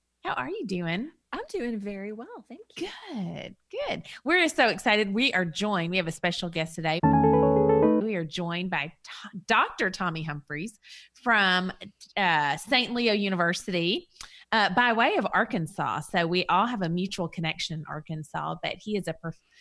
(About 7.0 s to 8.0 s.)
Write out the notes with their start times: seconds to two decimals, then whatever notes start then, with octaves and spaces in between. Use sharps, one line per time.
7.03 E2 D#3 A3 C#4 A5
7.13 G#5
7.24 A4
7.33 B4
7.43 C#5
7.56 G#4
7.69 A4
7.83 A3 D#4 B4